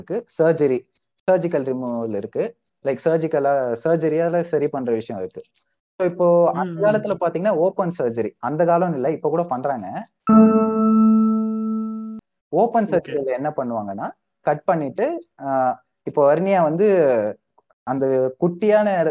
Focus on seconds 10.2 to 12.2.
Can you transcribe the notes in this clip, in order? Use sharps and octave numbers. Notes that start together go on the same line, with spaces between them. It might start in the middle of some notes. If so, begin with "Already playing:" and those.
A3 E6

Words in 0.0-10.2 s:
இருக்கு. சர்ஜரி சர்ஜிக்கல் ரிமூவல் இருக்கு. லைக் சர்ஜிக்கலா சர்ஜரியால சரி பண்ற விஷயம் இருக்கு. ஸோ இப்போ அந்த காலத்துல பாத்தீங்கன்னா ஓப்பன் சர்ஜரி அந்த காலம் இல்லை இப்போ கூட பண்றாங்க.